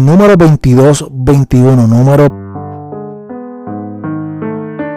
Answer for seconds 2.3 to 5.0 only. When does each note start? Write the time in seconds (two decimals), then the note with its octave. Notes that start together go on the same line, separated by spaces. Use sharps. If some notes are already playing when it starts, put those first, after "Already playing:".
Already playing: G2
2.55 D3
2.92 G#3
3.29 B3
3.67 G#2
4.04 D#3
4.42 A3
4.79 D4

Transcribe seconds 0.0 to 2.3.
el número 22, 21, número